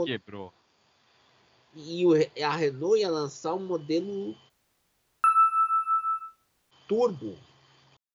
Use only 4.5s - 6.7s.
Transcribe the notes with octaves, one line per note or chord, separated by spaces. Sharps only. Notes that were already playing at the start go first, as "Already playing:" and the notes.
E6